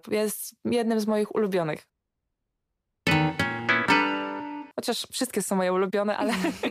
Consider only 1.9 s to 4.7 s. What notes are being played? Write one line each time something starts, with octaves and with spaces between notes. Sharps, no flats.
E2 D#3 A4 B4
A#2 C#4
B3 C#4 E4
G3 D4 A4 B4 A#5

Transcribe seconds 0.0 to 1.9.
Jest jednym z moich ulubionych.